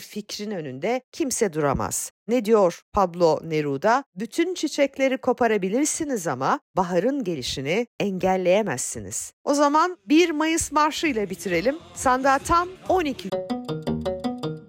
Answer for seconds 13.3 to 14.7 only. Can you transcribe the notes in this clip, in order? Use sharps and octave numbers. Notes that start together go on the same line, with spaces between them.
F#3
B3
D#3
D#2
F#3
B3
D#3